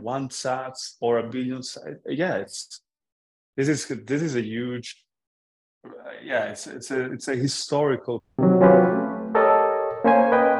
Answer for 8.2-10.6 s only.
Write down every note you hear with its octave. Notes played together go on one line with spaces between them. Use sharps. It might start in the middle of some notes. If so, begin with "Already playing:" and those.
C3 D#3 F#3
F#3 C4 C#4 F4 G4 B4
A3
G4 A4 A#4 C#5 D#5
A#3 C#4 C5 C#5 G#5
B4 D#5 G5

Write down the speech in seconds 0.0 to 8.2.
one sats or a billion sats. Yeah, it's this is this is a huge yeah, it's it's a it's a historical